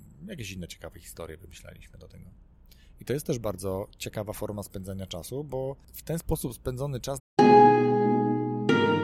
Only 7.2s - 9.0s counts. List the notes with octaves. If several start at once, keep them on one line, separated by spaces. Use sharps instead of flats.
B2 G#3 D#4 F#4 G#4
B2 G#3 D#4 F#4
G#2 E3 B3 A#4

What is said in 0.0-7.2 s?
jakieś inne ciekawe historie wymyślaliśmy do tego. I to jest też bardzo ciekawa forma spędzania czasu, bo w ten sposób spędzony czas